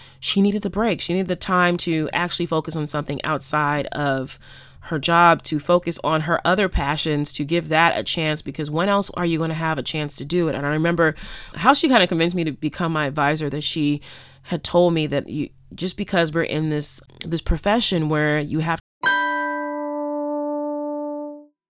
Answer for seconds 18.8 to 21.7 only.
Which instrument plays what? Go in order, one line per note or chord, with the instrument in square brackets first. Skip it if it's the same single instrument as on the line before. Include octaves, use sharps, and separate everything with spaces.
[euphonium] D4 [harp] B5 G6